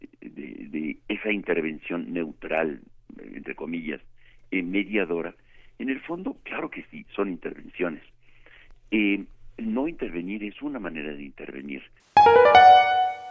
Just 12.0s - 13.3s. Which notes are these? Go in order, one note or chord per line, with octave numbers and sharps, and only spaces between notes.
G#5
A#4
B4
D5
F#5